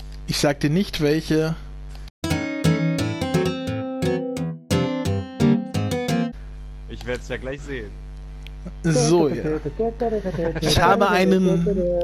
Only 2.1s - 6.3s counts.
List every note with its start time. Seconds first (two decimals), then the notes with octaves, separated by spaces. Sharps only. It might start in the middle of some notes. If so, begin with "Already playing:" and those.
2.24 E4
2.30 A2 C#4 D#4
2.64 E3 A3 C#4 D#4
2.98 A2 D4 E4
3.21 C4
3.34 F#3 A3
3.45 C4
3.67 A2
4.02 F#3 B3
4.37 E2
4.71 C3 F3 C4 D4
5.05 G2 C4
5.40 D3 G3 A#3
5.74 G#2 C4
5.91 B3
6.08 F3 A#3 C4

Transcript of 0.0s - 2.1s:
ich sag dir nicht welche.